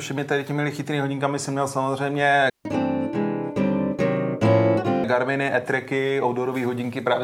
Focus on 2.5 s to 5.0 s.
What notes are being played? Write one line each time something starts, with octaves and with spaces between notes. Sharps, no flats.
D#4
G2 E3 A3 C4 D4
C3 E3 G#3
D#2 D3 G3 C4
C3 D#3 F#3
A2 F3 A#3 C#4 E4
F#4
D3 G3 C4 F4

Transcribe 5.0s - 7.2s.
Garminy, Etreky, outdoorové hodinky právě